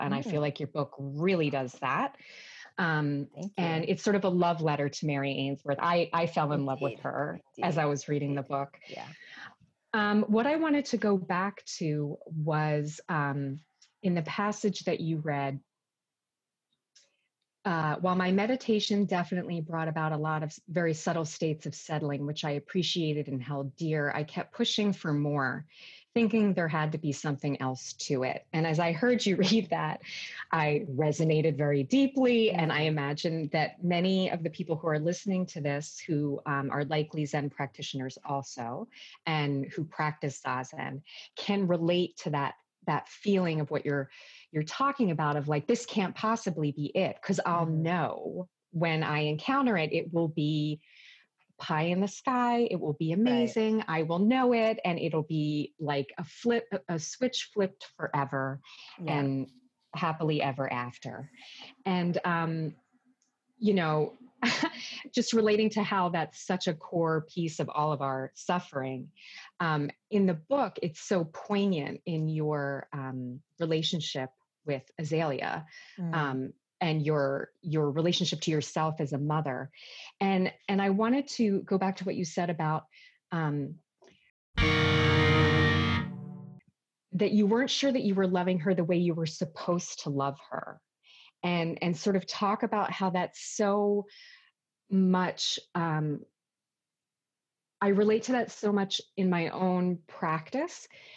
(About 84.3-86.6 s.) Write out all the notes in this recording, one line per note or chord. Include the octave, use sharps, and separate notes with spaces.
F#2 B2 D3 D#3 F#3 A#3 C#5